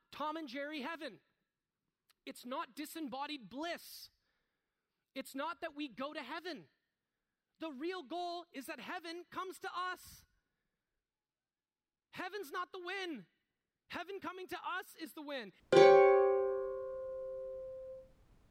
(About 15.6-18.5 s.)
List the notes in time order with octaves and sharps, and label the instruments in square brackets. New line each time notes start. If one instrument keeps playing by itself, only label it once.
[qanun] G4 C#5 [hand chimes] C5